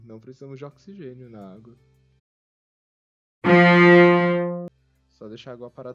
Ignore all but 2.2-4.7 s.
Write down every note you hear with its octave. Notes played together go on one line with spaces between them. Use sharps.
F3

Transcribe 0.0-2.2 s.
Não precisamos de oxigênio na água.